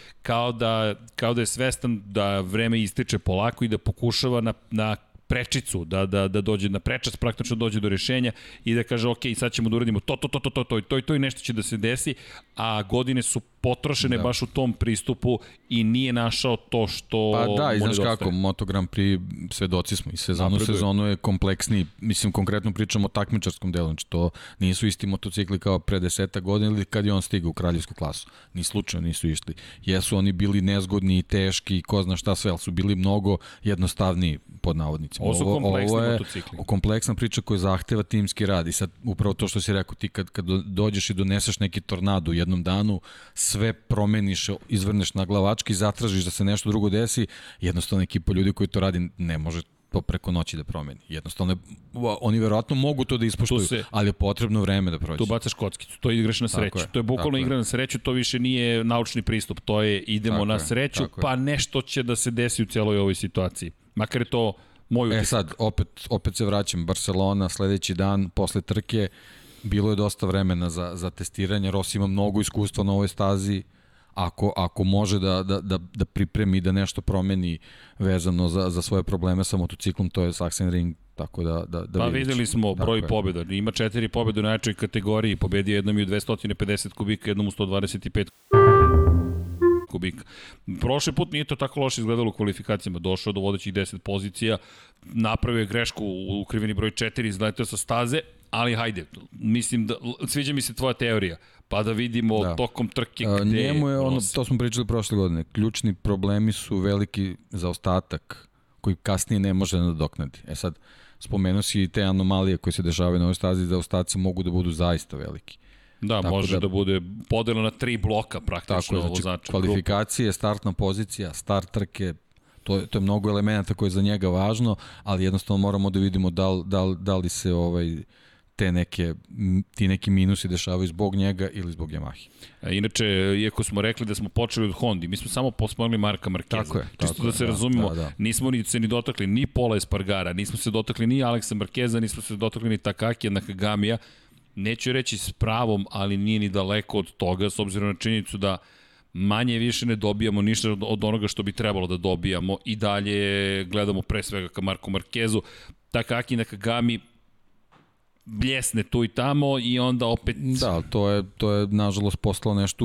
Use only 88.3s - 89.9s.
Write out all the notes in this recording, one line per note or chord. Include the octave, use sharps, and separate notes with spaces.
A#2 G4
A#2
F2
E2
F2
F4